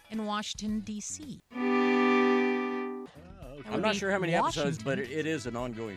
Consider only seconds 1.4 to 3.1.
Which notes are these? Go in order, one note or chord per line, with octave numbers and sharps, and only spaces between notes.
B3 D4 G4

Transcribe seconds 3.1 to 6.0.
Ah, that would I'm not sure how many episodes, but it, it is an ongoing